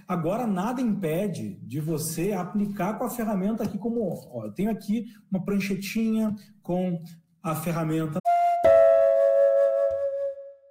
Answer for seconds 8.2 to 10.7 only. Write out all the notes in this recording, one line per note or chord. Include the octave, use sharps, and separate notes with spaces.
F5
C#5 E5